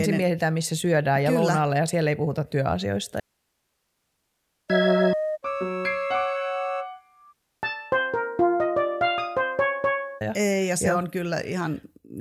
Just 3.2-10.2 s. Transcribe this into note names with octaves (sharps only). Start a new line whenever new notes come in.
F#3 D#5 E5 G#6
C#5 D6 E6
F#3
G#6 C7 D7
F#5 D6
A5
C5
A#4
F4
D#5
D5
F5
D#6
C5
C#5
C#5